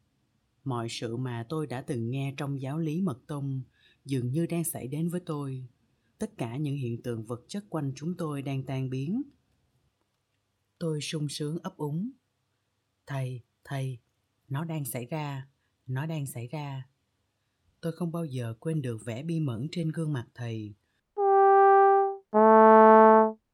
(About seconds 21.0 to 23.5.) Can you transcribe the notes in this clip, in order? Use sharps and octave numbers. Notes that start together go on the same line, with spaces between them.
G4
A3